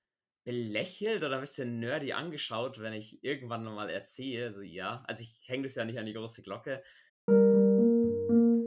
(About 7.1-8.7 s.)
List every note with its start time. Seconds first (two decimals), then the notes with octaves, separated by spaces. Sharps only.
7.28 G3 A#4
7.54 G3
7.78 A#3
8.04 G2
8.29 A#3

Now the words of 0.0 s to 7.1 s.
belächelt oder ein bisschen nerdy angeschaut, wenn ich irgendwann mal erzähle. Also ja, also ich hänge das ja nicht an die große Glocke.